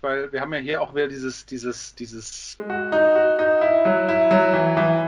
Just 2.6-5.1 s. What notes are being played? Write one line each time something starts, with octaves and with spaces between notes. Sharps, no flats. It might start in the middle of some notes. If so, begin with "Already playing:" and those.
Already playing: G#3
F#4
D#4
F#4
D#4
E4
F#3
E4
F#3
E3
E3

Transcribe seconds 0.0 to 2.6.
weil wir haben ja hier auch wieder dieses dieses dieses